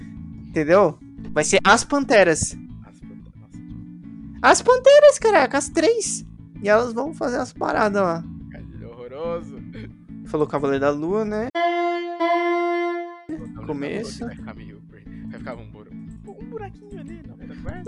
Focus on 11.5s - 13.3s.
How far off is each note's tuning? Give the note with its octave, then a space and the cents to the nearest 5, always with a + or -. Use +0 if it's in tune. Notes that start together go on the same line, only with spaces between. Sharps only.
F4 -15
F4 -15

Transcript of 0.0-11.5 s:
entendeu? Vai ser as Panteras. as Panteras, caraca, as três. E elas vão fazer as paradas lá. trocadilho horroroso. Falou Cavaleiro da Lua, né?